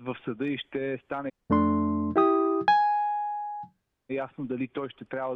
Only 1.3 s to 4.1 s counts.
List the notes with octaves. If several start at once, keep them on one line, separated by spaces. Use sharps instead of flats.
F2 A3 D4 C6
E4 G4 D#6
G#5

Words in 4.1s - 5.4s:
ясно дали той ще трябва